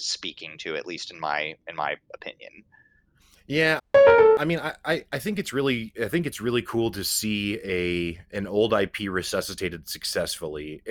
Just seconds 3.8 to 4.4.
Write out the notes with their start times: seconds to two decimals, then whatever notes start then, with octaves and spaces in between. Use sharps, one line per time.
3.94 C#5
4.07 A#4
4.18 A4